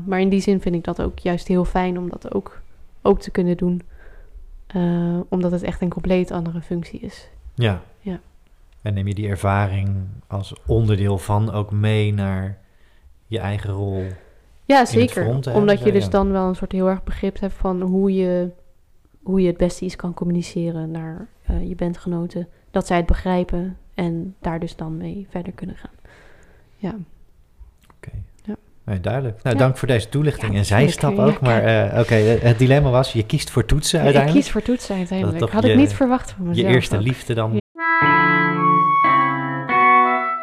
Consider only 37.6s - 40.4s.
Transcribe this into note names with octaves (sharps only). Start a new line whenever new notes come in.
E4
D3 F3 B5
C#6
C#3 C4 E4
B3 F#4 C#6
E5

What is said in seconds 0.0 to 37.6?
Maar in die zin vind ik dat ook juist heel fijn om dat ook, ook te kunnen doen. Eh, omdat het echt een compleet andere functie is. ja. Ja. En neem je die ervaring als onderdeel van ook mee naar je eigen rol? Ja, zeker. front, hè, Omdat zo, je dus ja. dan wel een soort heel erg begrip hebt van hoe je, hoe je het beste iets kan communiceren naar eh, je bandgenoten. Dat zij het begrijpen en daar dus dan mee verder kunnen gaan. Ja, Oké. Ja. Nee, duidelijk. Nou, Ja. dank voor deze toelichting Ja, en zijstap ook. Maar eh, oké, het dilemma was, je kiest voor toetsen ik uiteindelijk. kies voor toetsen uiteindelijk. toch Had je- ik niet verwacht van je mezelf. eerste ook. liefde dan ja.